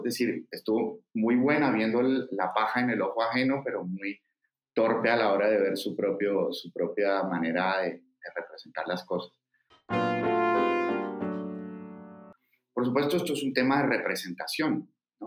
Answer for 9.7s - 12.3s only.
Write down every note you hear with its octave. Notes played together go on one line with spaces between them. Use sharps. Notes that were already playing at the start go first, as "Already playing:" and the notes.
A#2 F#3 B3 D4 F4
A3 D4 F4 F#4 A4
G#3 C4 D#4 G4 B4
G3 A#3 D4 F#4
F#3 A3 D4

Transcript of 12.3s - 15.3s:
Por supuesto, esto es un tema de representación.